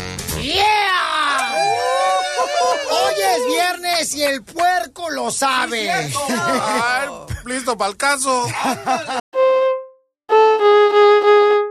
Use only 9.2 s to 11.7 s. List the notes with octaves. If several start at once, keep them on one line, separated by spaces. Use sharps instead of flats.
C5
A4
G#4
G#4
G#4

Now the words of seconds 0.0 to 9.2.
¡Yeah! Hoy es viernes y el puerco lo sabe. Ay, listo para el caso.